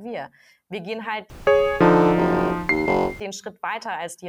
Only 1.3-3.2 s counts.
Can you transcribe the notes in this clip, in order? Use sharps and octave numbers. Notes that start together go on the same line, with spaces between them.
G#4 C#5
D3 F3 D#4
F#1
D#2 C7
F#1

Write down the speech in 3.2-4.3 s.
den Schritt weiter als die